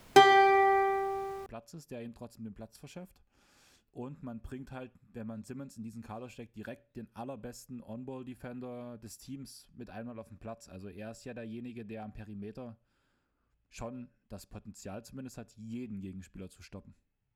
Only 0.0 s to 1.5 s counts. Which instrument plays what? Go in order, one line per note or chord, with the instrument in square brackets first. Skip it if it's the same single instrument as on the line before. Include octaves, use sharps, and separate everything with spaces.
[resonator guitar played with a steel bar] G4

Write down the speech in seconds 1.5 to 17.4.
Platz ist, der ihm trotzdem den Platz verschafft. Und man bringt halt, wenn man Simmons in diesen Kader steckt, direkt den allerbesten On-Ball-Defender des Teams mit einmal auf dem Platz. Also er ist ja derjenige, der am Perimeter schon das Potenzial zumindest hat, jeden Gegenspieler zu stoppen.